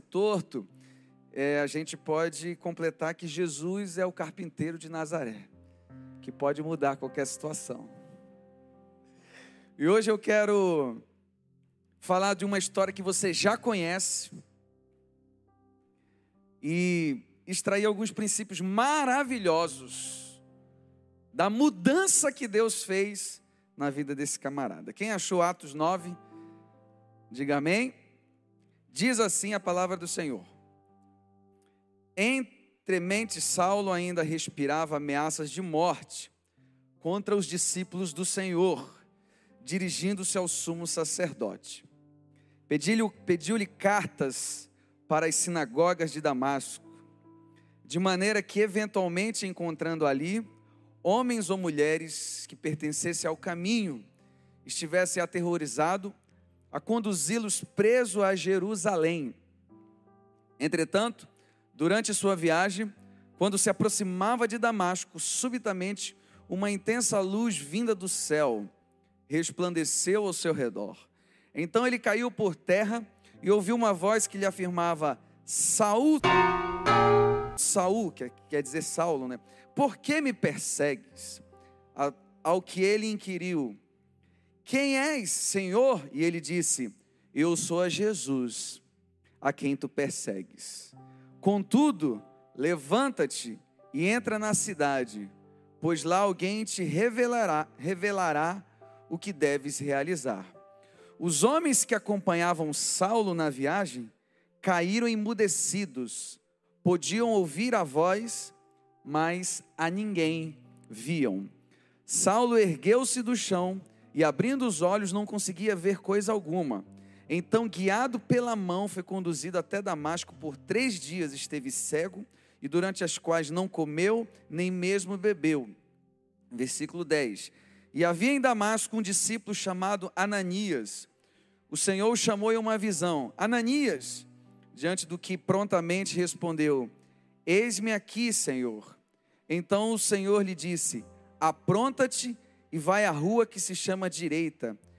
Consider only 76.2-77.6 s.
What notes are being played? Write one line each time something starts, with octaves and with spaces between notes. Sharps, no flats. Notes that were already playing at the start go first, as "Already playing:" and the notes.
F3 F#4 A#5
A#2 G#4 G5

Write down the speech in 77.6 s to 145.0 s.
Saul, que quer dizer Saulo, né? Por que me persegues? Ao que ele inquiriu: Quem és, Senhor? E ele disse: Eu sou a Jesus, a quem tu persegues. Contudo, levanta-te e entra na cidade, pois lá alguém te revelará, revelará o que deves realizar. Os homens que acompanhavam Saulo na viagem caíram emudecidos, podiam ouvir a voz, mas a ninguém viam. Saulo ergueu-se do chão e, abrindo os olhos, não conseguia ver coisa alguma. Então, guiado pela mão, foi conduzido até Damasco por três dias. Esteve cego e durante as quais não comeu, nem mesmo bebeu. Versículo 10. E havia em Damasco um discípulo chamado Ananias. O Senhor o chamou em uma visão: Ananias, diante do que prontamente respondeu: Eis-me aqui, Senhor. Então o Senhor lhe disse: apronta-te e vai à rua que se chama Direita,